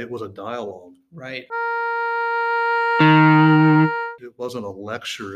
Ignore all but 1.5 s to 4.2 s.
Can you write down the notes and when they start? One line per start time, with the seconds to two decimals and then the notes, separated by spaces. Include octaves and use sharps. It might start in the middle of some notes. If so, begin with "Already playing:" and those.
1.52 A#4
3.00 D#3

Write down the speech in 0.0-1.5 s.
It was a dialogue, right?